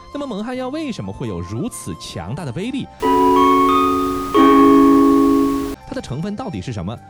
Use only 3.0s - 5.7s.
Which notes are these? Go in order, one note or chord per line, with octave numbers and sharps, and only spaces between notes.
C#4 F#4 A4 B5
C#6
D#6
C#4 E4 G#4 C#6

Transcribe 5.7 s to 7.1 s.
它的成分到底是什么？